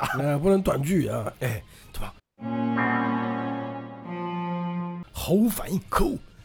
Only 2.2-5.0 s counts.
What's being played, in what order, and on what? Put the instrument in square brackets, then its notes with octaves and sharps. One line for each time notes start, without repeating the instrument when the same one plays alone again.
[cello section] A#2 C#4
[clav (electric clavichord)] B2 G3 C4
[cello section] F3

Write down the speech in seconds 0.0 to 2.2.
啊， 不能短句啊，哎，对吧？